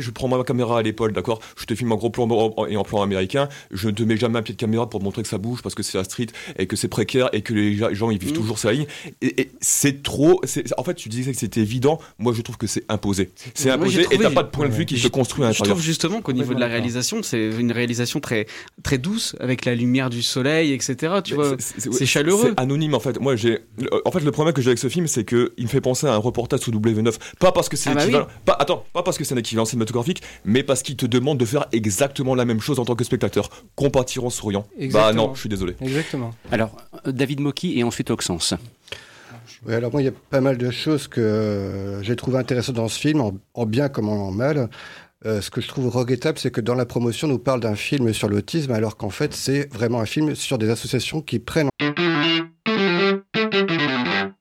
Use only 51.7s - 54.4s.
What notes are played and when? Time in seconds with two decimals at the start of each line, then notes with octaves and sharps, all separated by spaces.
51.81 D3
51.98 F3
52.07 E3
52.15 D3
52.23 E3
52.67 A3
52.77 G3
52.87 F3
52.97 G3
53.36 A3
53.53 G3
53.69 E3
53.79 D3
53.87 C3
53.95 B2
54.05 F2
54.11 G2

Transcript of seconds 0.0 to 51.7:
Je prends ma caméra à l'épaule, d'accord? Je te filme en gros plan et en plan américain. Je ne te mets jamais un pied de caméra pour te montrer que ça bouge parce que c'est la street et que c'est précaire et que les gens ils vivent toujours sur la ligne. Et, et c'est trop. En fait, tu disais que c'était évident. Moi, je trouve que c'est imposé. C'est imposé et t'as pas de point de vue qui se construit à Je l'intérieur. trouve justement qu'au niveau de la réalisation, c'est une réalisation très, très douce, avec la lumière du soleil, etc. Tu vois, c'est chaleureux. C'est anonyme en fait. Moi, j'ai. En fait, le problème que j'ai avec ce film, c'est que il me fait penser à un reportage sous W9. Pas parce que c'est Ah bah oui. Pas attends, pas parce que c'est un équivalent cinématographique, mais parce qu'il te demande de faire exactement la même chose en tant que spectateur. Compatir en souriant. Bah Exactement. non, je suis désolé. Exactement. Alors, euh, David Moki et ensuite Oxens. Oui, alors moi, il y a pas mal de choses que euh, j'ai trouvé intéressantes dans ce film, en, en bien comme en mal. Euh, ce que je trouve regrettable, c'est que dans la promotion, on nous parle d'un film sur l'autisme, alors qu'en fait, c'est vraiment un film sur des associations qui prennent